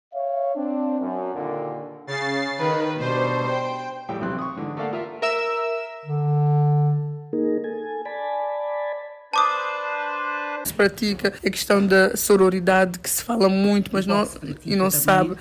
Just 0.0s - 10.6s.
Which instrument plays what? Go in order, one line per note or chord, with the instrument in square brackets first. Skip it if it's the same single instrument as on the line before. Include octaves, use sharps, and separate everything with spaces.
[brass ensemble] C#5 E5 F5
C4 D4
F#2
D#2 A#2 D3
[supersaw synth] C#3 A6 C7
[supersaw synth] D#3 [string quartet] B4
[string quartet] B2 G3 D4 [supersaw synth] C5
[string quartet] G5
[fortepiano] A#1 A2 G3 G5
B1 C3 E3 C4 C6 F#6
C#6 D#6
G#2 D3 E3
A3 A#3 A4 D5 F5 F#5
F4 A#4 E5
[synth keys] A#4 E5 E6
[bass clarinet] D3
[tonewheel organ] A#3 D#4 G#4 A#4
A4 G#5
D5 G#5 A5 B5
[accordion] D4 B4 C5 [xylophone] A5 D6 D#6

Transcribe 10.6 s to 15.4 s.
se pratica. A questão da sororidade, que se fala muito, mas não, e não sabe.